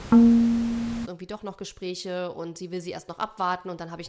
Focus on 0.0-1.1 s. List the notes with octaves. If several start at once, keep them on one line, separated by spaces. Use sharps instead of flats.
A#3